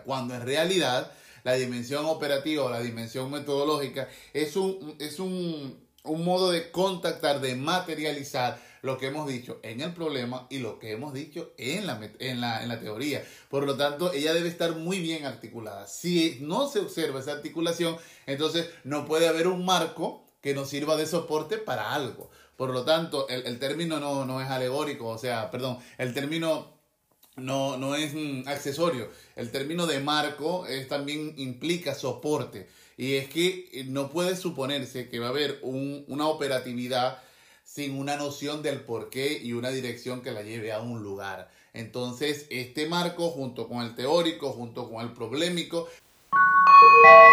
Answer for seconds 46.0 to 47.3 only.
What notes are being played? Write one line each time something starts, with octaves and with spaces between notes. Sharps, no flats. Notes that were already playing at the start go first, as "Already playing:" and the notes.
C#6 F#6
C#6
A#4
E5 G5 B6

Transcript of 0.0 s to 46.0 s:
cuando en realidad la dimensión operativa o la dimensión metodológica es un, es un un modo de contactar, de materializar lo que hemos dicho en el problema y lo que hemos dicho en la, en la, en la teoría. Por lo tanto, ella debe estar muy bien articulada. Si no se observa esa articulación, entonces no puede haber un marco que nos sirva de soporte para algo. Por lo tanto, el, el término no, no es alegórico, o sea, perdón, el término no, no es mm, accesorio. El término de marco es, también implica soporte. Y es que eh, no puede suponerse que va a haber un, una operatividad sin una noción del porqué y una dirección que la lleve a un lugar. Entonces, este marco, junto con el teórico, junto con el problemático,